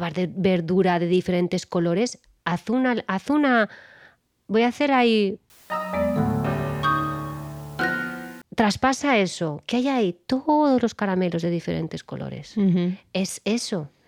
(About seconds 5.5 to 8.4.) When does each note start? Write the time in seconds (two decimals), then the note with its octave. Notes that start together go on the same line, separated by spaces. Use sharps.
5.70 F#3 D#5 A#5 E6
5.93 E2 G#3 B3 D5
6.16 D2 A2 A4 F#5 F#6
6.44 C#2 G3
6.83 D#4 C#6 D#6 G6
7.79 F3 B3 E4 F#5 F6 F#6 A#6